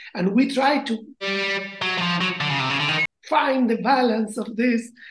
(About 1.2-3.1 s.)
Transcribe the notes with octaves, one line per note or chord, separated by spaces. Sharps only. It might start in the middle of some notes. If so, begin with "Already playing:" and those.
Already playing: G3
F#3
F#3
F3
F#3
D3
C#3
C3
C#3
D3
D#3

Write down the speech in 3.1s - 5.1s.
find the balance of this